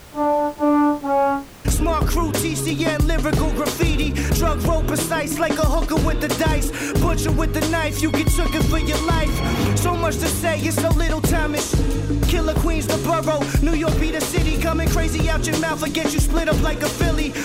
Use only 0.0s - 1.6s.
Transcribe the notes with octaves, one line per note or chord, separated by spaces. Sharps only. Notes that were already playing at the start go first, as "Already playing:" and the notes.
D4
D4
C#4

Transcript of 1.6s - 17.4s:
Smart crew, TCN, lyrical graffiti. Drug rope precise like a hooker with the dice. Butcher with the knife, you get took it for your life. So much to say, it's so little time and Killer Queens, the borough. New York be the city. Coming crazy out your mouth, I get you split up like a Philly.